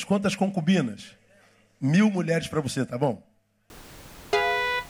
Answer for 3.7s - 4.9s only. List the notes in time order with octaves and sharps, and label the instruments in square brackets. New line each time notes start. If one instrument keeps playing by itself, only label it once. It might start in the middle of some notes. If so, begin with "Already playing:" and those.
[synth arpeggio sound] G#4 F5 [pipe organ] B4